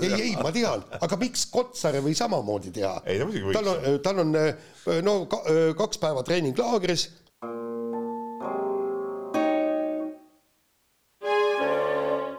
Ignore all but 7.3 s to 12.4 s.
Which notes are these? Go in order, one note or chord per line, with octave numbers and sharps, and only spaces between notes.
A#2
A5
C3 F#3 G#3
D#4 C#5 G5
G#4 D5 G#5 C6
D2 C#4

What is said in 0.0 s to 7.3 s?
ei, ei, ma tean, aga miks Kotsar ei või samamoodi teha? ei, ta muidugi võiks. tal on, tal on no kaks päeva treeninglaagris,